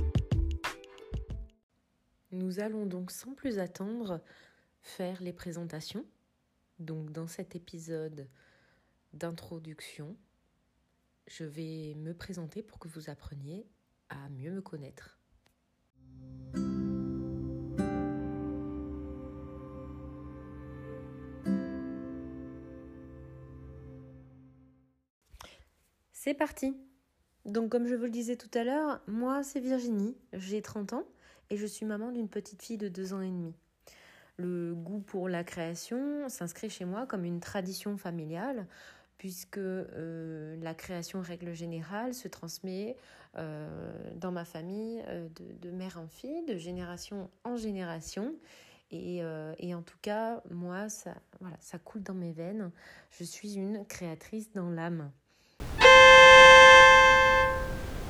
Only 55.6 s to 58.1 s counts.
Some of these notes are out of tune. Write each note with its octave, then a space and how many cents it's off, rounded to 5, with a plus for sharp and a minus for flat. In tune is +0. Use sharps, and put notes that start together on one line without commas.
C5 +0 A5 -5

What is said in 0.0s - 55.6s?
Nous allons donc sans plus attendre faire les présentations. Donc dans cet épisode d'introduction, je vais me présenter pour que vous appreniez à mieux me connaître. C'est parti Donc comme je vous le disais tout à l'heure, moi c'est Virginie, j'ai 30 ans et je suis maman d'une petite fille de 2 ans et demi. Le goût pour la création s'inscrit chez moi comme une tradition familiale puisque euh, la création règle générale se transmet euh, dans ma famille euh, de, mère en fille, de génération en génération. Et, et, en tout cas, moi, ça, voilà, ça coule dans mes veines. Je suis une créatrice dans l'âme.